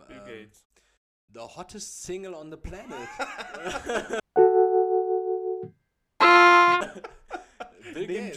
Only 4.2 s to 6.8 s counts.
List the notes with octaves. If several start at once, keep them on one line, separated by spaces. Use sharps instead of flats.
F#4 A4 F#5
F4 A5 C6 E6